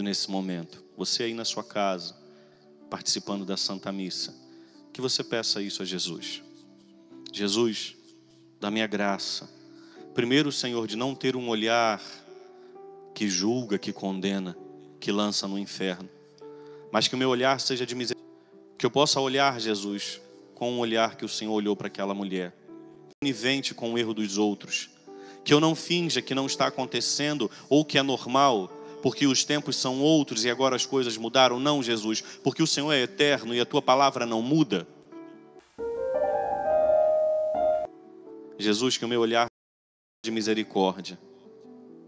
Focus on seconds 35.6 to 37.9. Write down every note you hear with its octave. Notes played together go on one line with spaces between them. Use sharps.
A#4
C5
D5
G5
G#5
F5
G5
D#5
F5
D5
D#5
F5
D#5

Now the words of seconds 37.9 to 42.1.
Jesus, que o meu olhar de misericórdia,